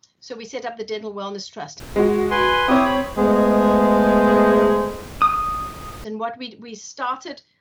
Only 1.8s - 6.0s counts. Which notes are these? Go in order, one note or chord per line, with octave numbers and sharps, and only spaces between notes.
G#3 F#4
B4 G#5 C6
C4 E4 G4 C#5 D#6
B5
G#3 A3 B3 G#4 C5 D#5
D#6